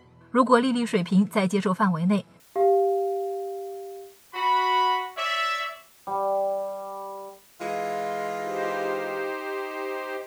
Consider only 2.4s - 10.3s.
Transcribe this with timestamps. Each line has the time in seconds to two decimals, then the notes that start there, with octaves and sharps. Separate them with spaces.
2.56 G4 F5
4.34 F#4 B5
5.17 C#5 D5 E5
6.07 G3
7.60 E3 G#3 F4
8.42 D#4 G4 C5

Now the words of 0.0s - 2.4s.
如果利率水平在接受范围内，